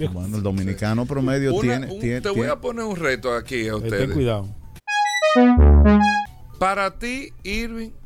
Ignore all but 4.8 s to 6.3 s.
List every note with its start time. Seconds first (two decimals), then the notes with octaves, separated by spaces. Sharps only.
4.87 G#5
5.05 B6
5.22 D#5
5.35 B3
5.57 D2
5.84 G#3
5.99 G#5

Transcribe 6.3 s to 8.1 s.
Para ti, Irving,